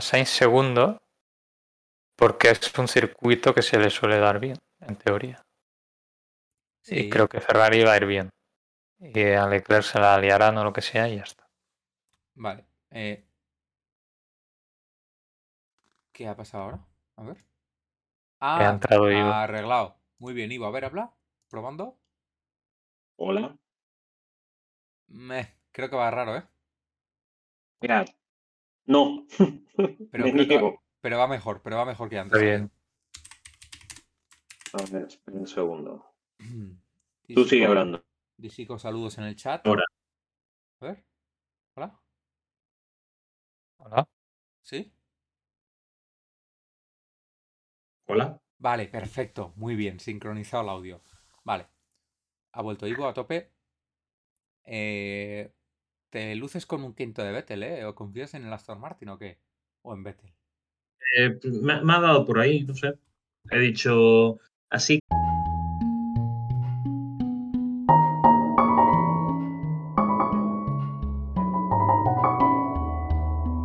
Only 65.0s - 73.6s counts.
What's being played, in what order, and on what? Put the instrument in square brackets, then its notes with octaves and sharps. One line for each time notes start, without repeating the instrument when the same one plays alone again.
[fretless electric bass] E2 [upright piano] G#5
[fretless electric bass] E2
A#3
A#2
B2
C#4
B3
B3
[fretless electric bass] D#3 [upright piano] A#5
[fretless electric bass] A#3 [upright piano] A#5
[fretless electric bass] A#3 [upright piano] C#6
[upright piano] B5
A#5
B5
[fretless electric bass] E3
C#4
D#3
[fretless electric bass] G#3 [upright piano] C#6
[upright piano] B5
C#6
[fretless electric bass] G#3
C#3
C#2
[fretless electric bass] F#3 [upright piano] B5
[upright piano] B5
[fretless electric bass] G#2 [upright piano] A#5
[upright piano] B5
A#5
[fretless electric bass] B2 [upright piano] F#5
[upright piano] B5
C#6
[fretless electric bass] C#4 [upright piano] B5
[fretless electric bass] D#2
D#2
B3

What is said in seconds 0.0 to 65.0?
Sainz segundo porque es un circuito que se le suele dar bien, en teoría. Sí. Y creo que Ferrari va a ir bien. Y a Leclerc se la liarán o lo que sea y ya está. Vale. eh, ¿Qué ha pasado ahora? A ver. ha Ah, entrado Ivo. arreglado. Muy bien, Ivo. A ver, habla. Probando. Hola. Meh, creo que va raro, ¿eh? Mirad. No. Pero, Me creo que va, niego. pero va mejor, pero va mejor que antes. Está bien. A ver, espera un segundo. Disico- Tú sigue hablando. Disico, saludos en el chat. Ahora. A ver. Hola. Hola. ¿Sí? Hola. Vale, perfecto. Muy bien, sincronizado el audio. Vale. Ha vuelto Ivo a tope. Eh, ¿Te luces con un quinto de Vettel, eh? ¿O confías en el Aston Martin o qué? ¿O en Vettel? Eh, me, me ha dado por ahí, no sé. He dicho así,